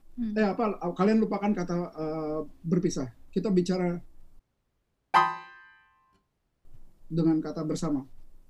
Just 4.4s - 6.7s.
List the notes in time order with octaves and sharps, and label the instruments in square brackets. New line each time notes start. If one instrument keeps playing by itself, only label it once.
[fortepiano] G5 A5 B5 C6 D#6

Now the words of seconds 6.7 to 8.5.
dengan kata bersama.